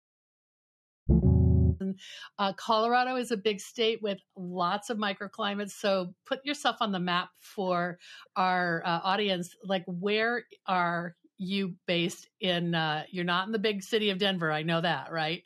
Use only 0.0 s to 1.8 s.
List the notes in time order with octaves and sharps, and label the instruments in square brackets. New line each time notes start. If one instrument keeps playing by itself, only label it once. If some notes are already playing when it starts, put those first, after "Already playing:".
[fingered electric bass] C#2 E3 F3 A3
E2 A2 C3 F#3